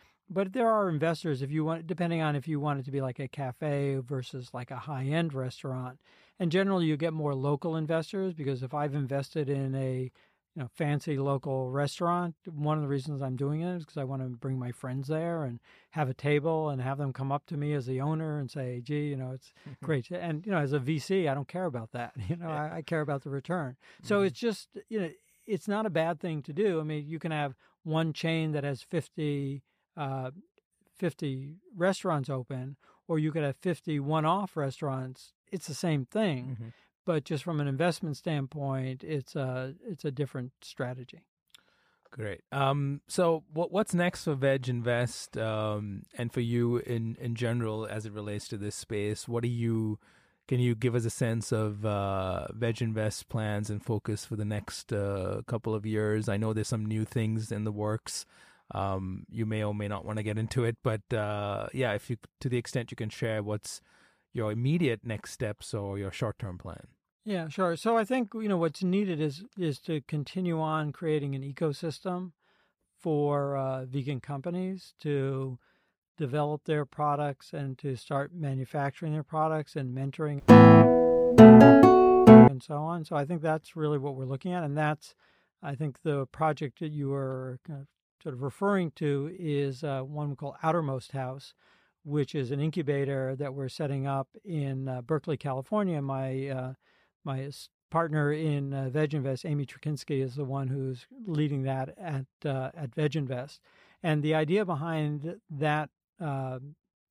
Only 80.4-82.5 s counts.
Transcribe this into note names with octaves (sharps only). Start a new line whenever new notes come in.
A2 E3 B3
B2 A3
C#4
F#4
B2 A3